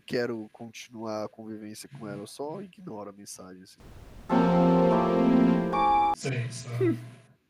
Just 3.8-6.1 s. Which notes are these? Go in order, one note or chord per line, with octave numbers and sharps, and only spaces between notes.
F#2 C3 F3 A#3 C4 A4
A3 E4 G4
G#5 A#5 C#6 D6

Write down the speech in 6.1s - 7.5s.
Sei, só.